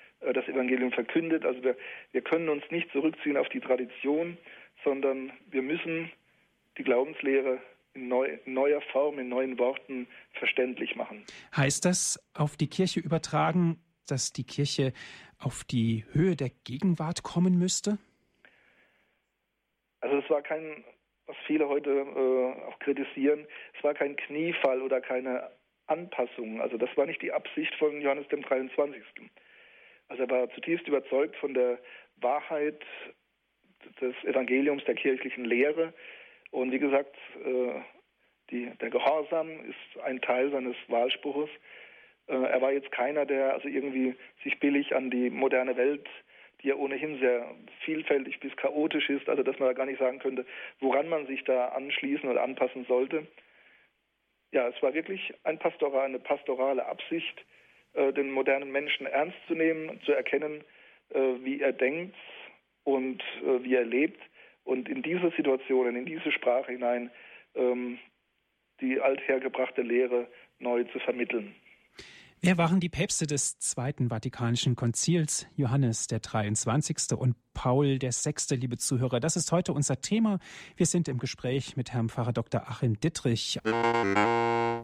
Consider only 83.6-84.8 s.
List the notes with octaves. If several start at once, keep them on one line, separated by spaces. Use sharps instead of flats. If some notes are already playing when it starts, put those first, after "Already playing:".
A2
A#2
A#2
A#2
G2
G#2
A#2